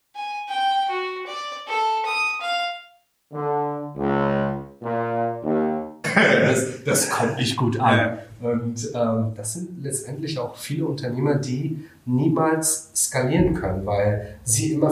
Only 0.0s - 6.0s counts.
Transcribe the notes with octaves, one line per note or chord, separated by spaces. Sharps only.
G#5
G5
F#4
D5
A4
D#6
F5
D3
C#2
A#2
D#2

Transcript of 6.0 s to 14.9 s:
das, das kommt nicht gut an. Und ähm, das sind letztendlich auch viele Unternehmer, die niemals skalieren können, weil sie immer